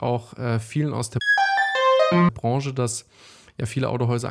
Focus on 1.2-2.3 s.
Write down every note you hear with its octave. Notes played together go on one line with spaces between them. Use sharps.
G#6
G5
A6
C5
D#5
F3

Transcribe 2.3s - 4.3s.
Branche, dass ja viele Autohäuser